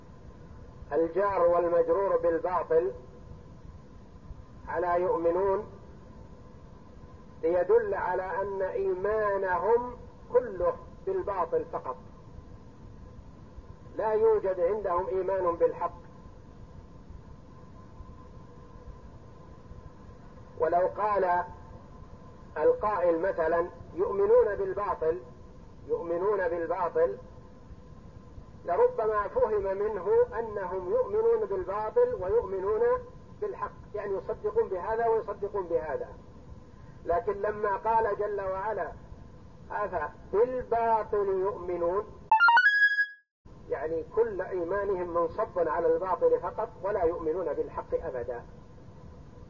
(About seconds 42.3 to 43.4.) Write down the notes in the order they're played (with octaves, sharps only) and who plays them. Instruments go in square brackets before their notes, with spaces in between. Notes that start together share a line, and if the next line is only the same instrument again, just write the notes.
[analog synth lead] A5
F6
A#5
F#6
G#6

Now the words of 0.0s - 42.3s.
الجار والمجرور بالباطل على يؤمنون ليدل على أن إيمانهم كله بالباطل فقط. لا يوجد عندهم إيمان بالحق. ولو قال القائل مثلا يؤمنون بالباطل يؤمنون بالباطل لربما فهم منه أنهم يؤمنون بالباطل ويؤمنون بالحق يعني يصدقون بهذا ويصدقون بهذا. لكن لما قال جل وعلا أفا بالباطل يؤمنون؟